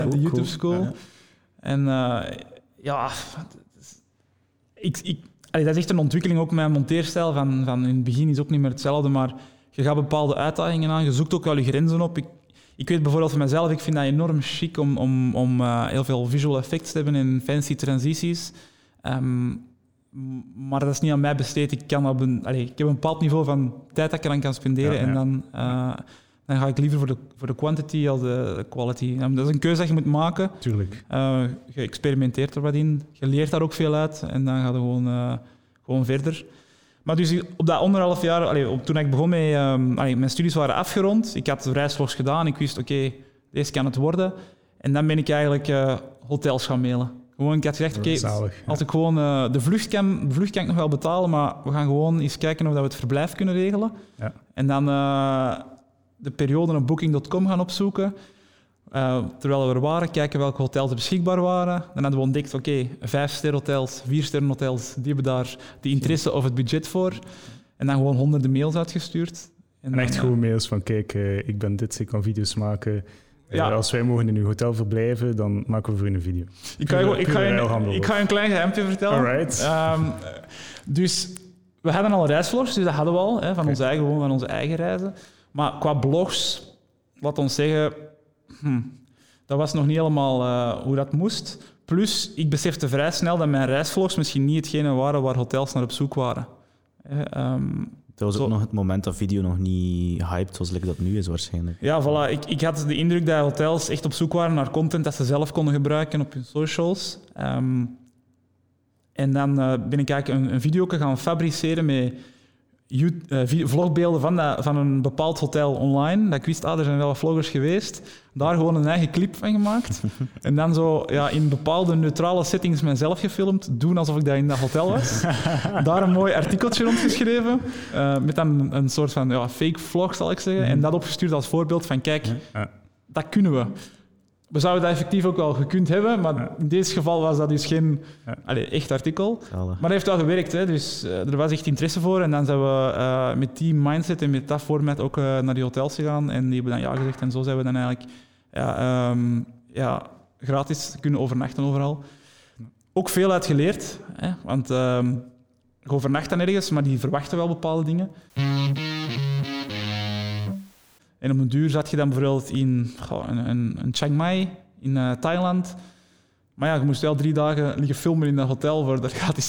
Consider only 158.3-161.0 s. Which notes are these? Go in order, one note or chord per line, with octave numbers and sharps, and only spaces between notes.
C#3
D#3
A#2
C#3
C#3
G#2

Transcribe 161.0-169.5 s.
En op een duur zat je dan bijvoorbeeld in, goh, in, in, in Chiang Mai, in Thailand... Maar ja, je moest wel drie dagen liggen filmen in dat hotel voor er gratis